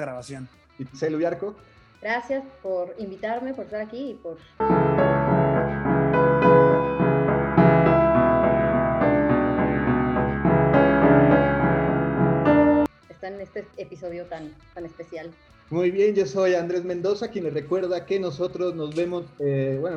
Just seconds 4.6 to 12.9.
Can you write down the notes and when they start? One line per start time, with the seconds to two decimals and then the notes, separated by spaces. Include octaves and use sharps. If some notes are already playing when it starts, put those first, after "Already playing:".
Already playing: C#2 A4
4.70 C#3 E3
4.98 C#2 C#5
5.27 C#3 E3
5.56 C#2
5.85 C#3 E3
6.13 C#2 B4
6.42 C#3 E3 B4
6.70 C#2
6.99 C#3 E3
7.28 C#2
7.57 C#3 E3
7.86 C#2 E4
8.15 B2
8.43 C#2
8.72 B2
9.01 C#2 D4
9.29 B2
9.58 C#2
9.87 B2
10.16 C#2
10.45 C#3 E3
10.73 C#2 C#4
11.02 C#3 E3 D4
11.31 C#2 C#4
11.60 C#3 E3
11.88 C#2
12.17 C#3 E3
12.45 E1 D4